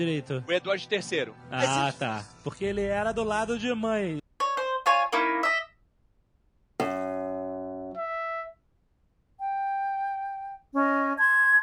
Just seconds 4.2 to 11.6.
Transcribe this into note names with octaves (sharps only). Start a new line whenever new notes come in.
C#5
C5
F4 C#5 G#5
A#3 C#4 D#4 E4
D#5 E5
F#2
E5
G5
C#4 D#5
A5 C6 G#6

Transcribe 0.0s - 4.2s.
direito? O Eduardo III. Ah, tá. Porque ele era do lado de mãe,